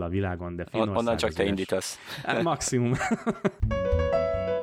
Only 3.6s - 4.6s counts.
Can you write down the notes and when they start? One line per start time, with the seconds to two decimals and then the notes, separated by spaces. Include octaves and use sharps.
3.62 A2
3.71 F#2 C#5
3.85 B4
3.92 E2
3.99 C#5
4.13 E2 E5
4.33 F#2
4.47 B4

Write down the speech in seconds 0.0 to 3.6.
a világon, de Finnország Onnan csak te üres. indítasz. Hát, maximum.